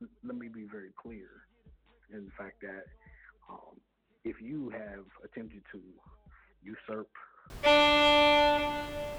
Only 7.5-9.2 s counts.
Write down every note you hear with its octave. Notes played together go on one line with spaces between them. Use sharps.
D4